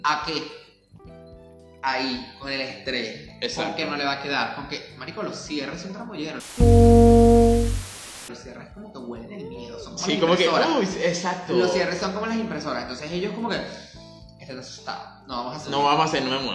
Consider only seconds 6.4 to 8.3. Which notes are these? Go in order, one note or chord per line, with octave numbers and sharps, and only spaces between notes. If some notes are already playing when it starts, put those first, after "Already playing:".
F#1 A#3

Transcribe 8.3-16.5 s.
Los cierres como que huelen el miedo. Son como Sí, las como que. impresoras. Uy, exacto. Los cierres son como las impresoras. Entonces ellos como que... Este no vamos a subir. No vamos a hacer, no me muevo.